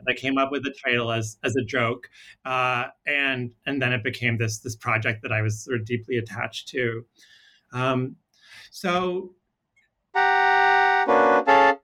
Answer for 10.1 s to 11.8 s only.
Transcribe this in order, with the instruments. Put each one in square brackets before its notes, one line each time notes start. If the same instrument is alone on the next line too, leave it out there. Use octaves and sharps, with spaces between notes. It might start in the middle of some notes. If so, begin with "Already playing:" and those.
[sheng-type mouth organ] G4 F#5 A#5
A#3 C#4 D4 F#4 B4
C#4 G#4 A4 F5 A5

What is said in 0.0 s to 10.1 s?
I came up with the title as as a joke, uh, and and then it became this this project that I was sort of deeply attached to. Um, so,